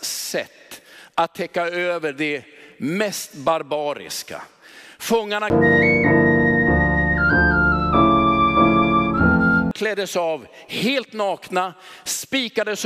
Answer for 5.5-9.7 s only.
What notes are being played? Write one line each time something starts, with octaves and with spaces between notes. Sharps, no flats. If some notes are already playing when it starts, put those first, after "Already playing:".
Already playing: G2 D3 F3 A#3 E4
A#6
C#7
G2 D3 F3 A#3 E4 A#6
D2 D3 F3
F6
D2 D3 F3 G6
F6
E6
C#3 F3 A3 C#4 E4 D6
C#3 F3 A3 C#4 E4
E6
F2 E3 A3 F6
F6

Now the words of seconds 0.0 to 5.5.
sätt att täcka över det mest barbariska. Fångarna